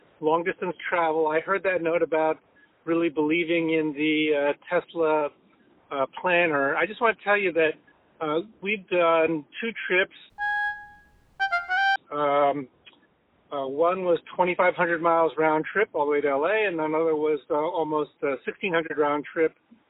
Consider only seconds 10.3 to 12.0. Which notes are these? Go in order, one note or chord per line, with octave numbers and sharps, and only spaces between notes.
G#5
G5
F5
F#5
G5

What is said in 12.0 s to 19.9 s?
Um, uh, one was 2,500 miles round trip all the way to LA, and another was uh, almost uh, 1,600 round trip